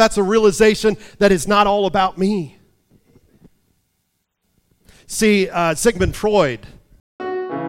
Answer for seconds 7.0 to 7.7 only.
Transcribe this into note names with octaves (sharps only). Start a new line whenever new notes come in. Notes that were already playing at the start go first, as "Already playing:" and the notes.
F#4
C#3 E3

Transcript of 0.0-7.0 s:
That's a realization that it's not all about me. See, uh, Sigmund Freud,